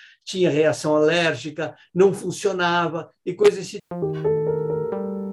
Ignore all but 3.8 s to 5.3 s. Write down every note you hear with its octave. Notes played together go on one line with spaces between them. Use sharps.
F3
D#3 G4
A4
A#4
A#4
G3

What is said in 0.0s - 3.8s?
tinha reação alérgica, não funcionava e coisas desse